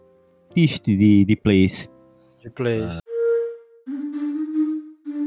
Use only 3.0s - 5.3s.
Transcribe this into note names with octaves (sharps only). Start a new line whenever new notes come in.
A#4
C4
D4
D4
D#4
D#4
D4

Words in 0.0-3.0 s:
de, de, de plays. De plays.